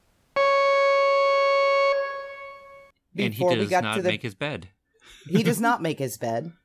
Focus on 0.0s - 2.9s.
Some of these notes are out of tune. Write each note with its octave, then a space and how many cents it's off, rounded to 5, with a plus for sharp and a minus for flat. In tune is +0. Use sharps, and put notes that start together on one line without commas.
C#5 +0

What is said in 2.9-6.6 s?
and he before we does got not to the make his bed. He does not make his bed.